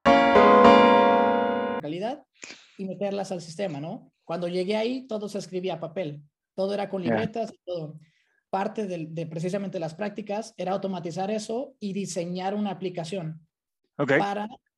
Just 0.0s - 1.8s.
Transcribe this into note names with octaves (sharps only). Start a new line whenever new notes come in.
A#3 C#4
G#3 B3
A#3 C#4